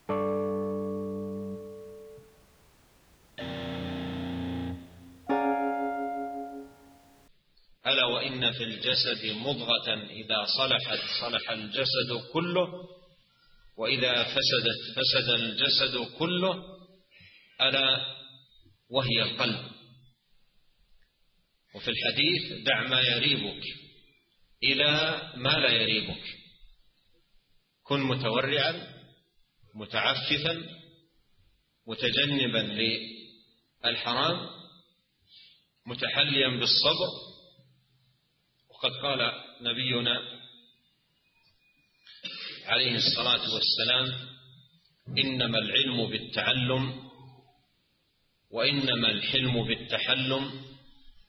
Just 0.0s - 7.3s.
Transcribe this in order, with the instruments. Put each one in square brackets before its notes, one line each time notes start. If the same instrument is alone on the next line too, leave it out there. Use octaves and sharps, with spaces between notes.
[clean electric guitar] G2 [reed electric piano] A4 D5 C#6
[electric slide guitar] F2 C#3 C4 A#4 D5
[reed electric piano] C#4 G#4 F#5 [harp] D5 G#5 A#5 [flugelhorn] F5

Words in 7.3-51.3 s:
ألا وإن في الجسد مضغة إذا صلحت صلح الجسد كله؟ وإذا فسدت فسد الجسد كله؟ ألا وهي القلب. وفي الحديث دع ما يريبك إلى ما لا يريبك. كن متورعا متعففا متجنبا للحرام متحليا بالصبر. وقد قال نبينا عليه الصلاة والسلام إنما العلم بالتعلم وإنما الحلم بالتحلم.